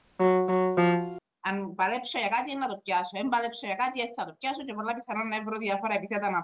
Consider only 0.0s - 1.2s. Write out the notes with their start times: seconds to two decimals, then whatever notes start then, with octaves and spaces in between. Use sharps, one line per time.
0.20 F#3
0.48 F#3
0.78 F3